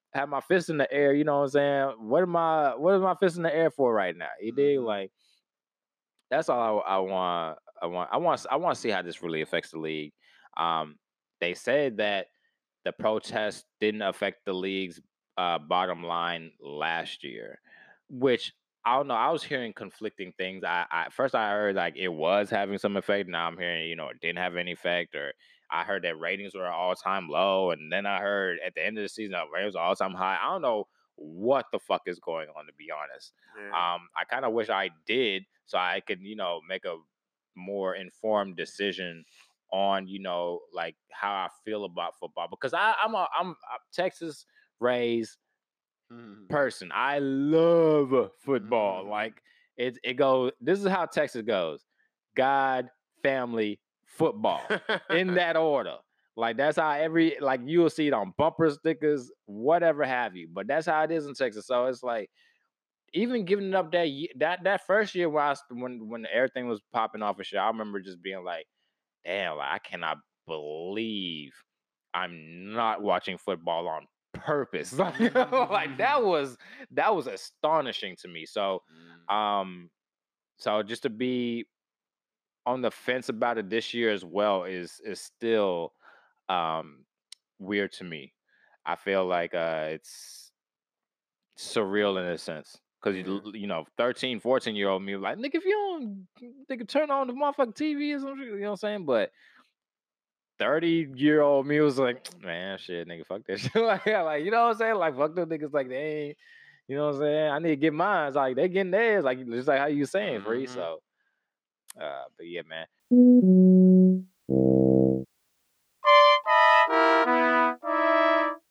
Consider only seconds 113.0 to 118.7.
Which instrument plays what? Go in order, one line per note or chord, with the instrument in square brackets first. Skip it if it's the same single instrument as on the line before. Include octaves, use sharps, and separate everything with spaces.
[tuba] B3
F#3
C2
[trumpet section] D5 C6
D#5 E5 A5 B5
E4 F4 G4 A#4
B3 E4
D#4 E4 D5 E5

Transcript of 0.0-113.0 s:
have my fist in the air, you know what I'm saying? What am I what is my fist in the air for right now? You dig? Mhm. Like that's all I, I want. I want. I want. I want to see how this really affects the league. Um, they said that the protest didn't affect the league's uh, bottom line last year, which I don't know. I was hearing conflicting things. I, I first I heard like it was having some effect. Now I'm hearing you know it didn't have any effect, or I heard that ratings were all time low, and then I heard at the end of the season that ratings were all time high. I don't know what the fuck is going on to be honest. Um, I kind of wish I did so I could, you know, make a more informed decision on you know like how I feel about football because I I'm a I'm a Texas raised Mhm. person. I love football. Mhm. Like it it goes this is how Texas goes. God, family, football in that order. Like that's how every like you'll see it on bumper stickers, whatever have you. But that's how it is in Texas. So it's like even giving up that that that first year when I, when when everything was popping off and shit, I remember just being like, damn, like, I cannot believe I'm not watching football on purpose. like that was that was astonishing to me. So Mm. um, so just to be on the fence about it this year as well is is still um weird to me. I feel like uh it's surreal in a sense. Cause you, you know, 13, 14 year old me was like, nigga, if you don't nigga turn on the motherfucking TV or something, you know what I'm saying? But 30 year old me was like, man, shit, nigga, fuck that shit. like, yeah, like, you know what I'm saying? Like, fuck them niggas, like, they ain't, you know what I'm saying? I need to get mine. It's like, they getting theirs, like, just like how you saying, free. Mhm. So, uh, but yeah, man.